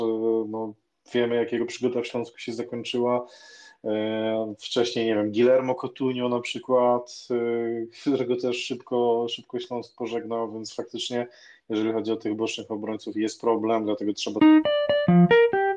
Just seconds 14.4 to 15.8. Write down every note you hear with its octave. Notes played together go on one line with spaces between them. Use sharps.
D#4
D5
D5
F3
A#4
G4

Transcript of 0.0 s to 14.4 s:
e, no, wiemy, jakiego przygoda w Śląsku się zakończyła. E, wcześniej, nie wiem, Guillermo Cotunio na przykład, którego też szybko, szybko Śląsk pożegnał, więc faktycznie, jeżeli chodzi o tych bocznych obrońców, jest problem, dlatego trzeba